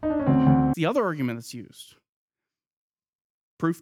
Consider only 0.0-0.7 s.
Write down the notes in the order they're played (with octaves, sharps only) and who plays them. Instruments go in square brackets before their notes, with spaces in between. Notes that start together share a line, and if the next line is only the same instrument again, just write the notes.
[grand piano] D#4
D4
C#4
[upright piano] D2 [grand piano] C4
[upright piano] D2